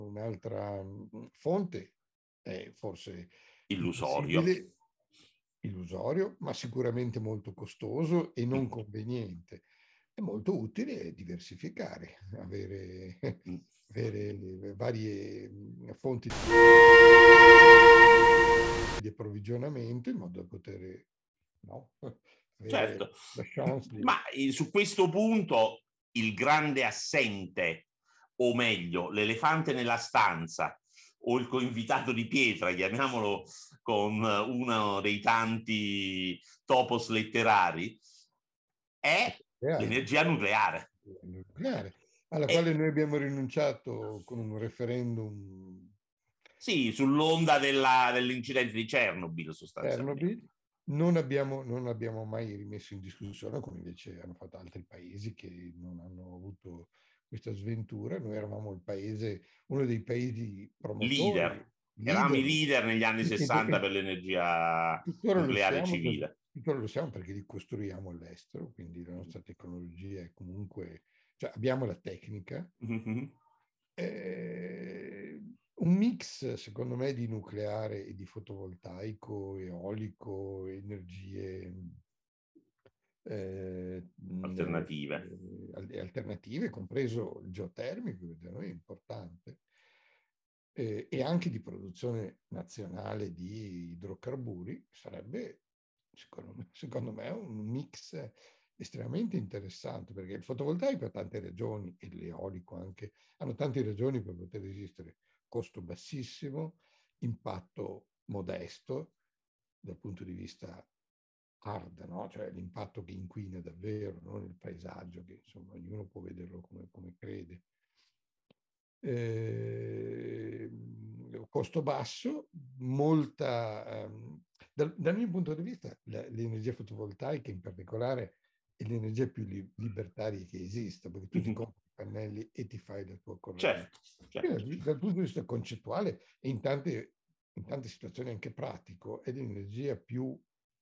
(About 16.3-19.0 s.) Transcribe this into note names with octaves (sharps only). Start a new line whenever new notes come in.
F4 A#4